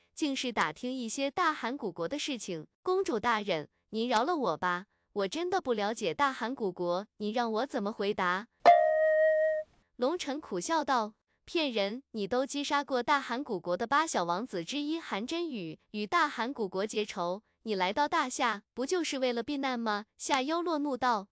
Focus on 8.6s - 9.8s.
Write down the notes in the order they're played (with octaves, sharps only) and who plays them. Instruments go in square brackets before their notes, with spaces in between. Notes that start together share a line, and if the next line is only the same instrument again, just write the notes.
[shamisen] D5 F5 [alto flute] D#5